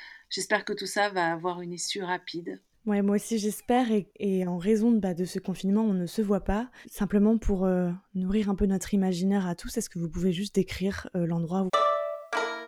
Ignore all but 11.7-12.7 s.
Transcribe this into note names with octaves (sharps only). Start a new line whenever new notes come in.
D5 E5
A#3 E4 A#4